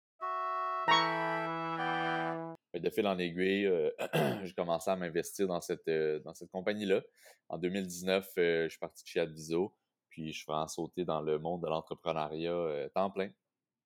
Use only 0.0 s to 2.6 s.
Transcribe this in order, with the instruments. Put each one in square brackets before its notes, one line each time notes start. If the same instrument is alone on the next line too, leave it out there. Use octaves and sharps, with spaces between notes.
[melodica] F#4 [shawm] E5
[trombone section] E3 [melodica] A4 G5 B5 [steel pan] A#5 C#6
[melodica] B3 D5 [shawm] G5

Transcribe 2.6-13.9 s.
de fil en aiguille, euh, j'ai commencé à m'investir dans cette euh, dans cette compagnie-là. En 2019, euh, je suis parti de chez Adviso, puis je suis vraiment sauté dans le monde de l'entrepreneuriat temps plein.